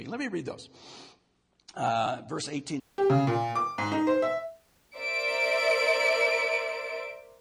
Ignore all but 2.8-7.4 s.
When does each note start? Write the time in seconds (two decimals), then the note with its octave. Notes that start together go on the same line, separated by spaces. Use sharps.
2.98 G4
3.10 C#3
3.27 A#2
3.55 D6
3.78 G#2
3.92 D#4
4.07 C5
4.22 E5
4.97 A#4 C5 D5 E5 D7